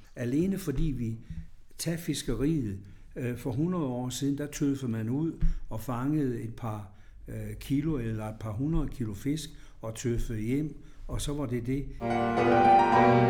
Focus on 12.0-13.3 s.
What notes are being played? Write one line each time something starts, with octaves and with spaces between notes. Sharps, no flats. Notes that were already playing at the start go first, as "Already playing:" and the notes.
Already playing: A#2 G3 A#3
F#5
A#2 G3 B3 F#5
G5
G5
A#5
B2 G3 A#3 B5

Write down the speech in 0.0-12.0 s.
alene fordi vi tager fiskeriet. Øh, for 100 år siden, der tøffede man ud og fangede et par øh, kilo eller et par hundrede kilo fisk og tøffede hjem, og så var det det.